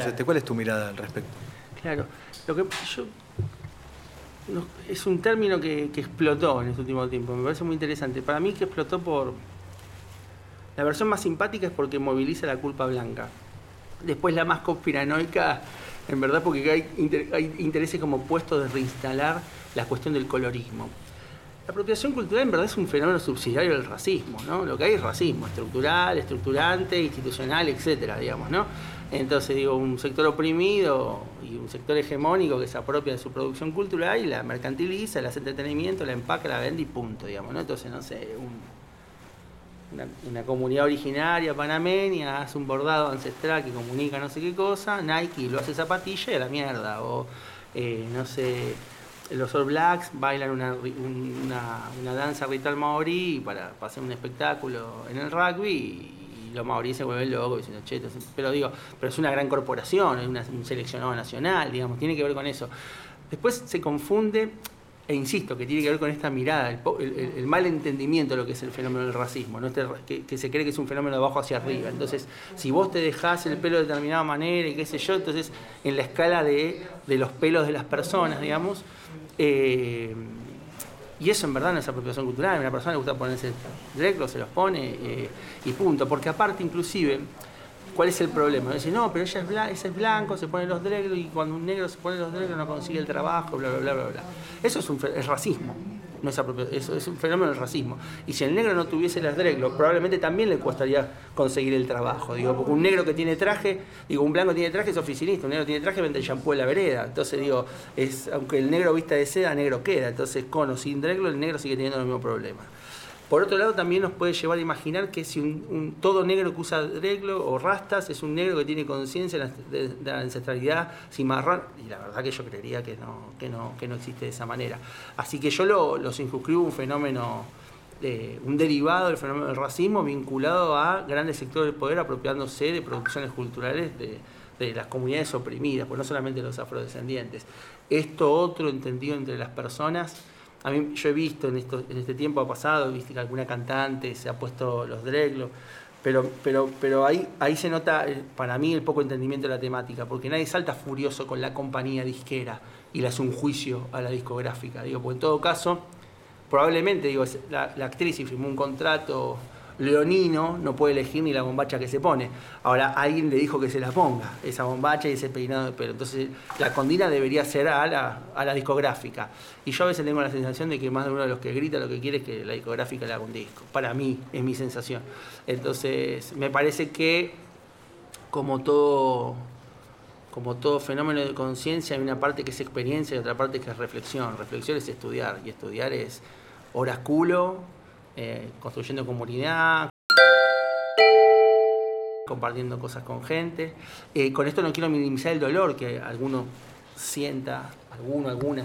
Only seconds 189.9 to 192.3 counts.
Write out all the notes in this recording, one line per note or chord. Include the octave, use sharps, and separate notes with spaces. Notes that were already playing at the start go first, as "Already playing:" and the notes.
F6
C5 E5 G5 G6
A4 E5 G5